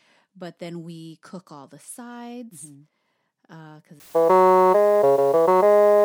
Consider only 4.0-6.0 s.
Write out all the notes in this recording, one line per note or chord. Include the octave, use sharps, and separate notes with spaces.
E3
F#3
G#3
C#3
C#3
E3
F#3
G#3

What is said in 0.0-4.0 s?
but then we cook all the sides mm-hmm. Because